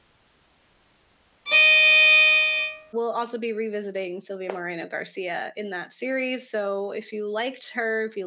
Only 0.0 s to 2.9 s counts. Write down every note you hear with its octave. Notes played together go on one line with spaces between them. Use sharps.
D#5 D6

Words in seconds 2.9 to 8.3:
we'll also be revisiting Silvia Moreno Garcia in that series. So if you liked her, if you